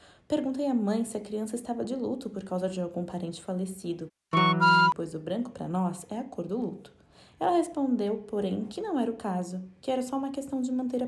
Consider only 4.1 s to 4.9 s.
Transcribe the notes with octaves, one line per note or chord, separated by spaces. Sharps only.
E3 F#3 C#6
B5 F6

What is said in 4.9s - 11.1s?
pois o branco para nós é a cor do luto. Ela respondeu, porém, que não era o caso, que era só uma questão de manter,